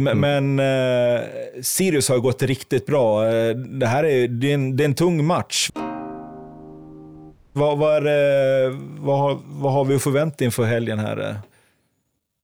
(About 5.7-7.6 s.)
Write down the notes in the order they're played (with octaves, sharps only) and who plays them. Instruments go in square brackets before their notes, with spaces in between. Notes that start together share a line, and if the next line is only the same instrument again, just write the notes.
[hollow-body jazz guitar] D#2 C3 D#4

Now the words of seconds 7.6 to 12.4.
Vad, vad, det- vad, har, vad har vi att förvänta inför helgen här?